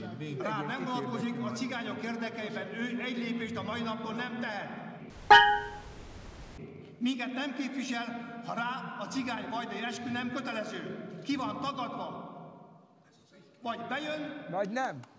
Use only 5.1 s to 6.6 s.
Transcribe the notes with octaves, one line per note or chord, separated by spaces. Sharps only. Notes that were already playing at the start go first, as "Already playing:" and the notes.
G#4 G#5 A#5 F#6 G6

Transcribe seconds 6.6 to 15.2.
Minket nem képvisel, ha rá a cigány vajdai eskü nem kötelező. Ki van tagadva. Vagy bejön, vagy nem.